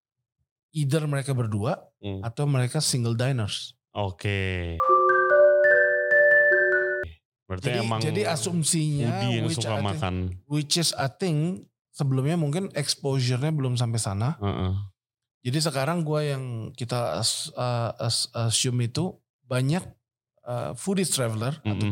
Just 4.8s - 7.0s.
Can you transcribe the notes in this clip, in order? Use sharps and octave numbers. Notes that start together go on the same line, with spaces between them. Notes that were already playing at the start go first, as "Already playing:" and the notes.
Already playing: C5 C6 D6
F#4
G6
D5 F#6
A6
B4 G6
D5 A6
A6
F#4 G6
F#6